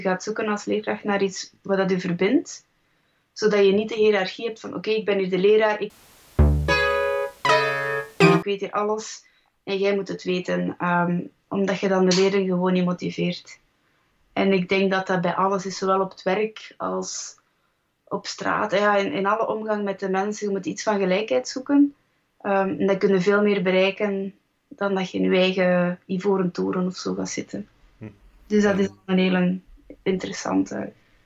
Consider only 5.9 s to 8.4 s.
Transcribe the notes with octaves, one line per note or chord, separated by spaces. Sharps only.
D2
G#4 B4 C#5
C#3 A4 D#5 B5
D#3 F3 G4 D7 D#7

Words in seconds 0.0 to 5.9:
gaat zoeken als leerkracht naar iets wat dat u verbindt, zodat je niet de hiërarchie hebt van oké, ik ben hier de leraar, ik